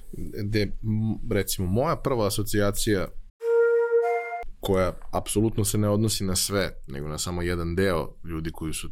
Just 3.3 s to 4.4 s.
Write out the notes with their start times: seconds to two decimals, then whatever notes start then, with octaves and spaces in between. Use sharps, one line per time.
3.42 A#4
4.02 F5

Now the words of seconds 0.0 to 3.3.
gde, recimo, moja prva asocijacija